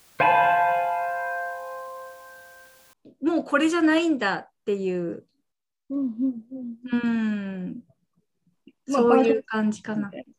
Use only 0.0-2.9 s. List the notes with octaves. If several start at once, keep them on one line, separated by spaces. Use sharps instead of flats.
C5 F5 G#5 A5 B5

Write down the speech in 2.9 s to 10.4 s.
う、もうこれじゃないんだっていう、うんそういう感じかな。